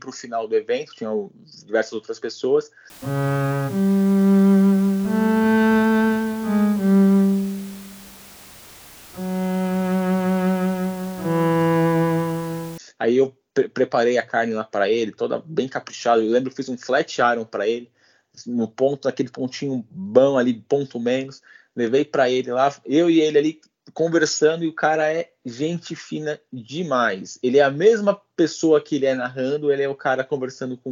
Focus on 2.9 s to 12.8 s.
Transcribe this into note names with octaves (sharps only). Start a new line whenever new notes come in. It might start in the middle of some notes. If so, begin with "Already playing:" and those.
C#3
G3
A3
G#3
G3
F#3
E3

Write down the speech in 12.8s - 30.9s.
Aí eu pre preparei a carne lá para ele, toda bem caprichada. Eu lembro que fiz um flat iron para ele, no ponto, naquele pontinho bom ali, ponto menos. Levei para ele lá, eu e ele ali conversando e o cara é gente fina demais. Ele é a mesma pessoa que ele é narrando, ele é o cara conversando com